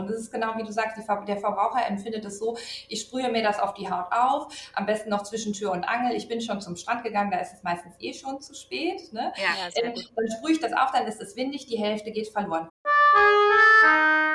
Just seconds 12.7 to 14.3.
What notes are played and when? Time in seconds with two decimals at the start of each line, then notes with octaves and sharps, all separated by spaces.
12.86 D5
13.14 G#4
13.51 A4
13.83 D#4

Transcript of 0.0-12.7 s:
Und das ist genau wie du sagst, die, der Verbraucher empfindet es so, ich sprühe mir das auf die Haut auf, am besten noch zwischen Tür und Angel. Ich bin schon zum Strand gegangen, da ist es meistens eh schon zu spät. Ne? Ja, ähm, dann sprühe ich das auf, dann ist es windig, die Hälfte geht verloren.